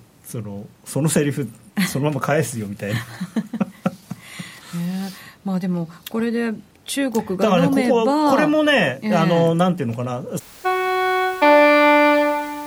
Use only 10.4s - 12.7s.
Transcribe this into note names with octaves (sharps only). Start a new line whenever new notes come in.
F#4
D4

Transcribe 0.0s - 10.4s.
そのそのセリフそのまま返すよみたいな。まあでもこれで中国がだからねこここれもね、えー、あのなんていうのかな